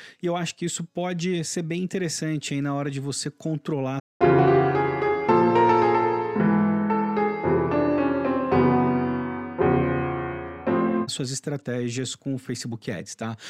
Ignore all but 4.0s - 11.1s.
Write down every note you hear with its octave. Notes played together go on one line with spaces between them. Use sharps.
F2 C#3 E3 F4
F#4
G4
G#4
G#4
A#2 F3 A4
A#4
A4
G#4
A4
G#2 E3
A4
G#4
F2 C3 E3
D4
C#4
C4
F#2 C#3 E3 B3
E2 C#3 F3
A2 F3 C4